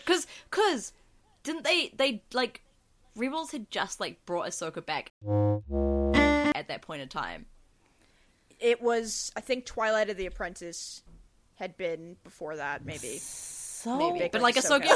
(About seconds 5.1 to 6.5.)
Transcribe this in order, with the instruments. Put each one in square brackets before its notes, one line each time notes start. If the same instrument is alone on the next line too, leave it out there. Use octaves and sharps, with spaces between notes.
[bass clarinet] G#2
C#2
[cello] D4